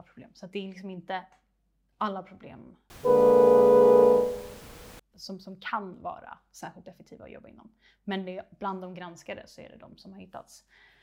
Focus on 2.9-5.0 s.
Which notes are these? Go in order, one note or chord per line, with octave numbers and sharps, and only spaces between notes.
D3 G#3 A#3 G#4 A#4 B4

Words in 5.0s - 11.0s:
som, som kan vara särskilt effektiva att jobba inom. Men det, bland de granskade så är det de som har hittats.